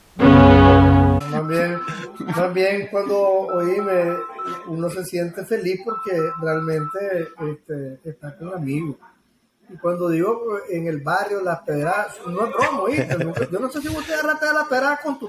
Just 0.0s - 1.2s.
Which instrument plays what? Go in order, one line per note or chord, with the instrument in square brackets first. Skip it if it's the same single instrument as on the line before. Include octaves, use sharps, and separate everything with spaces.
[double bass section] B1 F#2 C#3 [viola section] B3 C#4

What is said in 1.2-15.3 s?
Más bien, más bien cuando oíme, uno se siente feliz porque realmente este, está con amigos. Y cuando digo en el barrio, las pedradas, no es. Nunca- Yo no sé si vos te agarraste de las pedradas con tu